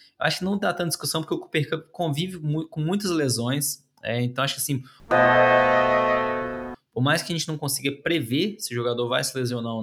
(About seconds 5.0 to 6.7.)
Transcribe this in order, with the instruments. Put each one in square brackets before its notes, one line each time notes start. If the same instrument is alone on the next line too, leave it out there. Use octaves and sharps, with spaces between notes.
[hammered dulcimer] B2 [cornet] A3 [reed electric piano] F4 C5 F5 [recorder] D#5